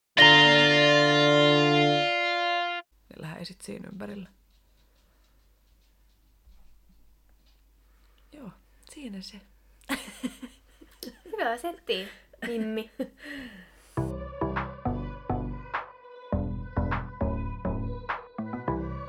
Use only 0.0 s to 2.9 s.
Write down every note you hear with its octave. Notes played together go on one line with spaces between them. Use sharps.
D3 F4 D5 A#5 A#6 G7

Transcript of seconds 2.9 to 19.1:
ne läheiset siinä ympärillä. siinä se. Hyvä setti, Mimmi.